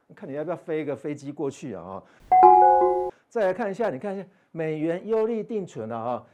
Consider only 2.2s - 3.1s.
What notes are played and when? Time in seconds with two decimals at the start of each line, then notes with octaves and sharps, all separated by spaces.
2.32 F#5
2.43 F#4 G#5
2.62 C5
2.81 F#4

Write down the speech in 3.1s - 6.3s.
再来看一下，你看一下美元优利定存啊。